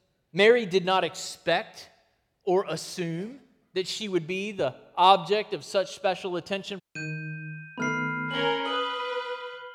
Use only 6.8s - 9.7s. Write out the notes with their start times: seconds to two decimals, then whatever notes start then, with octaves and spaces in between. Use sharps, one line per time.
6.95 D#3 G6 D#7
7.78 D#3 A3 B3 B5 F6 C7
8.31 C#4 A#4 F#7 G7
8.66 B4 D#6 F#7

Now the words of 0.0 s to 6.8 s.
Mary did not expect or assume that she would be the object of such special attention